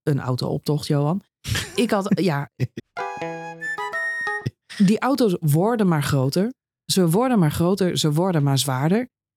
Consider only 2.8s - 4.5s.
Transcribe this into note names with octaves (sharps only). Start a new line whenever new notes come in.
G4 B4 F5 G#5
E3
A6
G#4 B5
E5 A#6
G#4